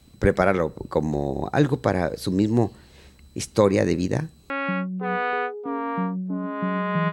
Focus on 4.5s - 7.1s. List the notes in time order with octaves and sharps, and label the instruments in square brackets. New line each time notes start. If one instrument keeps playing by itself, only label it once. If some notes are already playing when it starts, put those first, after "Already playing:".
Already playing: [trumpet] C#4
[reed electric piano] F#3
[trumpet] B3 [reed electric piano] G#4
[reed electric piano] G#4
[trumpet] A#3 [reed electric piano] C#4
[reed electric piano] F#3
[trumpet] G#3 [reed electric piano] C#4
[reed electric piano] F#3
E3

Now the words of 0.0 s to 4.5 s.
prepararlo como algo para su mismo historia de vida,